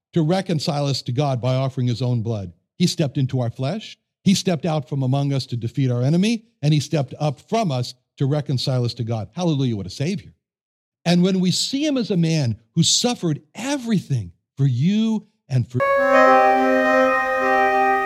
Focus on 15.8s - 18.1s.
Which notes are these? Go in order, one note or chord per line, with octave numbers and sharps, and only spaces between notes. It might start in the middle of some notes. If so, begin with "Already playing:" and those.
Already playing: C#5
C4
D#5
G4
C4
C4
C4
G4
G4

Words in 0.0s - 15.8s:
to reconcile us to God by offering his own blood. He stepped into our flesh, he stepped out from among us to defeat our enemy, and he stepped up from us to reconcile us to God. Hallelujah, what a Savior. And when we see him as a man who suffered everything for you and for